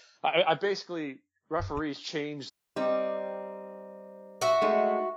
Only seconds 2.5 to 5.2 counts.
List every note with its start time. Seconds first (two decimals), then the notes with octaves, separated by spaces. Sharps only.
2.76 G3 C4 D#4
4.41 F#4 E5
4.62 G#3 A3 D#4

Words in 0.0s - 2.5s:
I, I basically referees changed